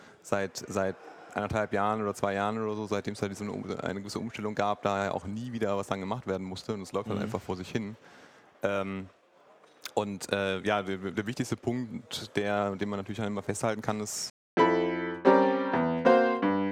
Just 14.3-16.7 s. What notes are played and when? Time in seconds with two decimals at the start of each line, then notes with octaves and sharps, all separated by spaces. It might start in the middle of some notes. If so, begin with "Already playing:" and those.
14.57 F2 E4 A4 B5
15.25 G3 C4 C#4 G4 A#4 D5
15.74 E2
16.05 A#3 C4 F#4 C5 F5
16.42 G2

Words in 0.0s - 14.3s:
seit, seit anderthalb Jahren oder zwei Jahren oder so, seitdem es halt diese, eine gewisse Umstellung gab, da auch nie wieder was dann gemacht werden musste und es läuft halt mhm. halt einfach vor sich hin. Ähm, und äh, ja, der, der, wichtigste Punkt, der, den man natürlich immer festhalten kann, ist,